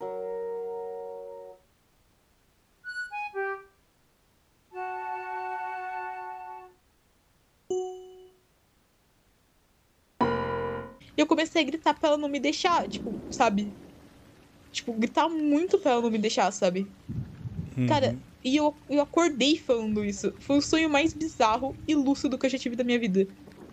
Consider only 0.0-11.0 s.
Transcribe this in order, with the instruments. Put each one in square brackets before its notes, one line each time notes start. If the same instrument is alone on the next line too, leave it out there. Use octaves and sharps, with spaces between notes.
[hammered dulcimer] F#3 A#4
[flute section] F#6
G#5
G4
F#4 A5
[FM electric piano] F#4
[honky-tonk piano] F1 A#3 B5